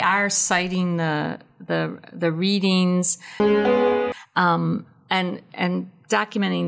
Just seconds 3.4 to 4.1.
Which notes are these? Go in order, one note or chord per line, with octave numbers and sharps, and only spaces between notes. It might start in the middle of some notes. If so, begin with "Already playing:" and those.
Already playing: G#3 C#4
B3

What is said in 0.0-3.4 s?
they are citing the the the readings